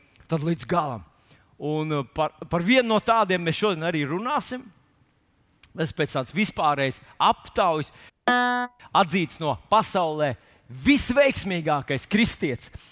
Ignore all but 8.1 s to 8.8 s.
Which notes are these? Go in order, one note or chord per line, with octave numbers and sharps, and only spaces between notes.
B3